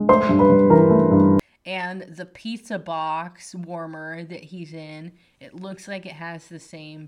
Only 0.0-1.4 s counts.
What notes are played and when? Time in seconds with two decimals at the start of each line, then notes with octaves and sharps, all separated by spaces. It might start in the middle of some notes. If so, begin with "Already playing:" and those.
Already playing: G#3
0.09 A3 C5 C6
0.29 G2
0.39 B4 B5
0.50 G2
0.70 E3 A#4 A#5
0.90 A3
1.11 G2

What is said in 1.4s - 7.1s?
And the pizza box warmer that he's in, it looks like it has the same